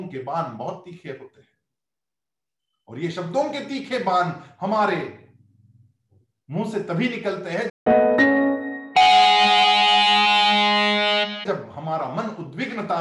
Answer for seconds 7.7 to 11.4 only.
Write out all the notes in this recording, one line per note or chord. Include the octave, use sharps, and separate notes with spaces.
A3 B3 D#5 F#5
C#4 A#6
G#3 G#4 F#5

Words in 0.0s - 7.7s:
के बाण बहुत तीखे होते हैं। और ये शब्दों के तीखे बाण हमारे मुँह से तभी निकलते हैं